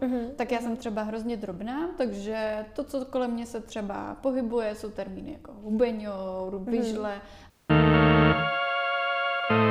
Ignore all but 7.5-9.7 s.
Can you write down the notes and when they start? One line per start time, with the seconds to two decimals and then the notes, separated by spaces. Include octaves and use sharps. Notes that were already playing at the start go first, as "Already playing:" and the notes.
7.70 D#2 D#3 A3 F5
7.94 C#5 F5
9.44 C#5
9.49 A2 A3 C5 D#5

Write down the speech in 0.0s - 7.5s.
Uh-huh. Tak já jsem třeba hrozně drobná, takže to, co kolem mě se třeba pohybuje, jsou termíny jako hubeňour, mhm. vyžle uh-huh.